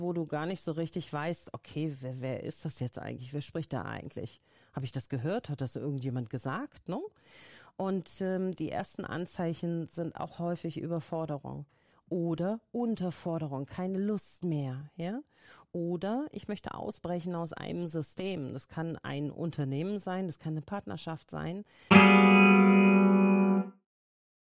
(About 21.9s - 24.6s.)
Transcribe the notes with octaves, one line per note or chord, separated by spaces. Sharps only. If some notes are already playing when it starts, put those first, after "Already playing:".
F#3 G3 A#3 B3 G#4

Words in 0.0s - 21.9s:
wo du gar nicht so richtig weißt, okay, wer, wer ist das jetzt eigentlich? Wer spricht da eigentlich? Habe ich das gehört? Hat das irgendjemand gesagt? No? Und ähm, die ersten Anzeichen sind auch häufig Überforderung oder Unterforderung, keine Lust mehr, ja? Oder ich möchte ausbrechen aus einem System. Das kann ein Unternehmen sein, das kann eine Partnerschaft sein.